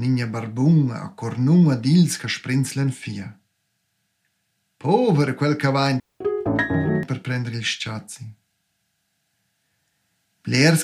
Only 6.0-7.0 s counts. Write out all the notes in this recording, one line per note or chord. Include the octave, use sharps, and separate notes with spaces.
F#4 G#4
A1 A2 D4
G#6 A#6
F#2 D#3
D#3 F#3 A3